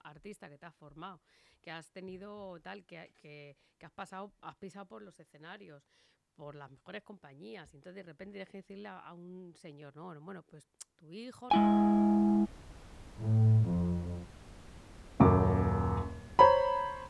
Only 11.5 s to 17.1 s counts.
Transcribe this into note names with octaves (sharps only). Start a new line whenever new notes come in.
G#3 E4 G#5
A2
F2
D#1 F#2 D6
C5 C#5 A#5 B5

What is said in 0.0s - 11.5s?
artista que te has formado, que has tenido tal, que, que, que has pasado, has pisado por los escenarios, por las mejores compañías, y entonces de repente tienes que decirle a, un señor, no, bueno, pues tu hijo